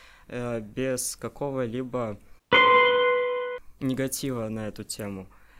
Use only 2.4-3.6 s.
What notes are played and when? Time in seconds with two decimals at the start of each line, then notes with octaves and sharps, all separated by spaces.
2.53 B4 C6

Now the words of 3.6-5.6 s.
негатива на эту тему.